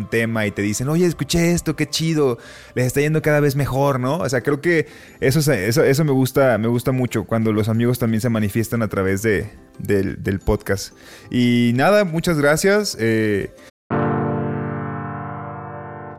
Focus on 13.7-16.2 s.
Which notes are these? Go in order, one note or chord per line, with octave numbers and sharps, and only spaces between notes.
G2 A#2 D3